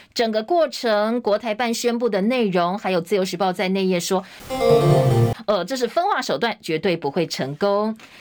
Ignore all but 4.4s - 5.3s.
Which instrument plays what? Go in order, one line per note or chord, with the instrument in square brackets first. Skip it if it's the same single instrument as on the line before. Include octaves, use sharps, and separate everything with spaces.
[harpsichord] C4
A#3
[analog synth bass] D3 [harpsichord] A3
[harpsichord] F3
[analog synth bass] C3 [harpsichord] G3
[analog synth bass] A#2 [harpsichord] G3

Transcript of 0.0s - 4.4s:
整个过程，国台办宣布的内容，还有自由时报在内页说，